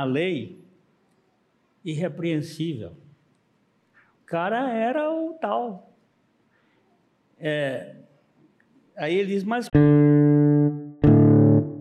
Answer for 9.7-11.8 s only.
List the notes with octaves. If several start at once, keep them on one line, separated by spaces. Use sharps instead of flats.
D3
A2 D3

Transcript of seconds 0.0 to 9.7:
lei, irrepreensível. O cara era o tal. É, aí ele diz, mas,